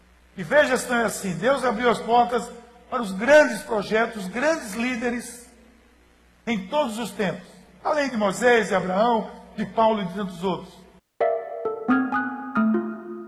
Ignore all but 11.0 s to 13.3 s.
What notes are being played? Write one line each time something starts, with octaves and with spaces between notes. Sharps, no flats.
A#4 D5 E5 F5
A4
B3 C4 D#6 F6 G#6
G#5 D#6 F#6
A3 D#6 F6
F4